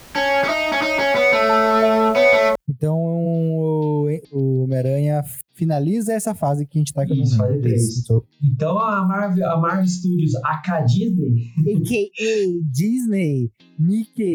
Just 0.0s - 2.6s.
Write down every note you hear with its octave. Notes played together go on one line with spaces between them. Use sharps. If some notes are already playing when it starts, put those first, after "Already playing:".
C#4 A5
C#4
D#4 E5
C#4
D#4 C#5
C#4
B3 C#5
A3
A5
E5
B3 C#5
A3